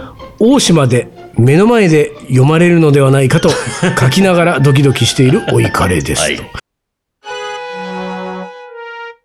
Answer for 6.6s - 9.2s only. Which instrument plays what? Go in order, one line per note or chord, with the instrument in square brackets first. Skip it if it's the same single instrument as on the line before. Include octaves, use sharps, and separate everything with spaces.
[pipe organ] G#4 F#6 [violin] B4 G#5
[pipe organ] F#3
A#4